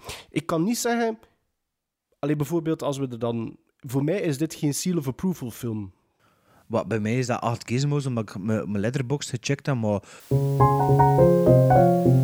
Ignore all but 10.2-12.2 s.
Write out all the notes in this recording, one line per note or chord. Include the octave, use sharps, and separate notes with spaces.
C#3
C#3 G#5 C6
F#5 A#5
C#3
F#5 A#5
F3 G#4 C5
C3 C5 D#5
F#5
F3 C#5 F5
C3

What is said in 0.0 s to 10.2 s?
ik kan niet zeggen... Alleen bijvoorbeeld als we er dan... Voor mij is dit geen seal of approval film. Wat, bij mij is dat 8 gizmos, omdat ik mijn letterbox gecheckt heb, maar